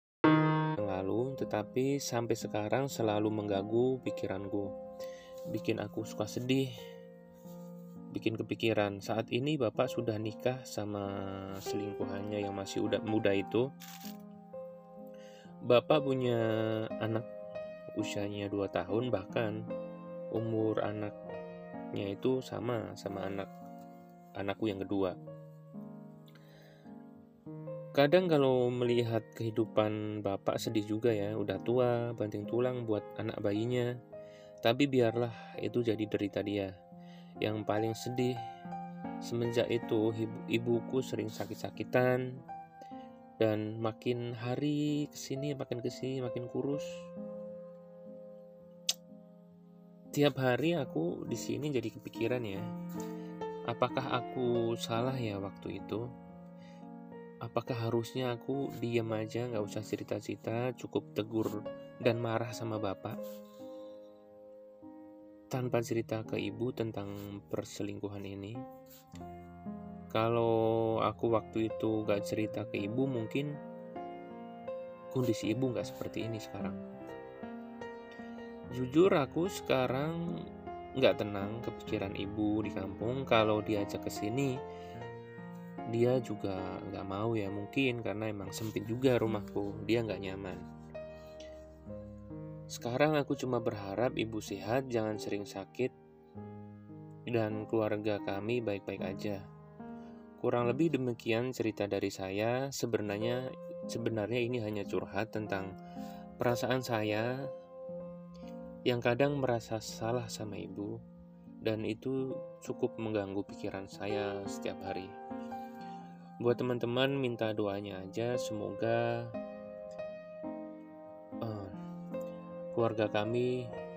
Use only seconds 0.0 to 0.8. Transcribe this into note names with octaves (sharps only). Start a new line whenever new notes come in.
D#3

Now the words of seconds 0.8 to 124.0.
yang lalu, tetapi sampai sekarang selalu mengganggu pikiranku. Bikin aku suka sedih, bikin kepikiran. Saat ini bapak sudah nikah sama selingkuhannya yang masih udah muda itu. Bapak punya anak usianya 2 tahun bahkan umur anak anaknya itu sama sama anak anakku yang kedua. Kadang kalau melihat kehidupan bapak sedih juga ya, udah tua, banting tulang buat anak bayinya. Tapi biarlah itu jadi derita dia. Yang paling sedih, semenjak itu ibu, ibuku sering sakit-sakitan, dan makin hari ke sini makin ke sini makin kurus Tiap hari aku di sini jadi kepikiran ya. Apakah aku salah ya waktu itu? Apakah harusnya aku diam aja nggak usah cerita-cerita, cukup tegur dan marah sama bapak? Tanpa cerita ke ibu tentang perselingkuhan ini. Kalau aku waktu itu gak cerita ke ibu mungkin kondisi ibu gak seperti ini sekarang. Jujur aku sekarang nggak tenang kepikiran ibu di kampung kalau diajak ke sini dia juga nggak mau ya mungkin karena emang sempit juga rumahku dia nggak nyaman Sekarang aku cuma berharap ibu sehat, jangan sering sakit, dan keluarga kami baik-baik aja. Kurang lebih demikian cerita dari saya. Sebenarnya sebenarnya ini hanya curhat tentang perasaan saya yang kadang merasa salah sama ibu dan itu cukup mengganggu pikiran saya setiap hari. Buat teman-teman minta doanya aja semoga keluarga kami